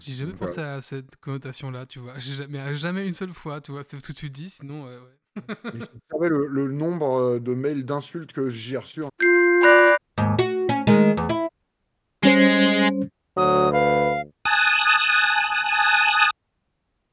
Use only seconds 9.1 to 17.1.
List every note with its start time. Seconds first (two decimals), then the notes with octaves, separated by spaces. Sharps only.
9.20 F4 G6 C7
9.63 D5 B5 F#6 A#6
10.18 D#2 G#2
10.39 F#4
10.69 C#4
10.87 D#3 G#3
11.17 E2
11.29 E4
12.23 G3 G#3 C#4 C5
13.37 D2 F#3 D#6
13.73 B4 F5
14.45 G#5 A5 D#6 F#6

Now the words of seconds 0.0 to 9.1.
J'ai jamais Donc, pensé voilà. à cette connotation-là, tu vois. Jamais, mais jamais une seule fois, tu vois. C'est ce que tu dis, sinon, euh, ouais. Mais si tu savais le, le nombre euh, de mails d'insultes que j'ai reçus en